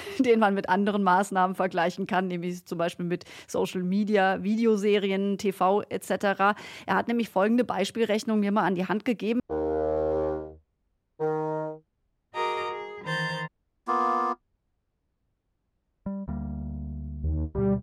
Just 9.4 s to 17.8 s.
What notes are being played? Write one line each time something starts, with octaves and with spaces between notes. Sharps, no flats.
D#2
D#3
F#4 G#4 A#4 D#5 A#5 D6
G#4
D#3 E3 C5 A#5 G6 A6
A#3 B3 F4
G3
D2 G3 A#3
D#2
D2 B2 G3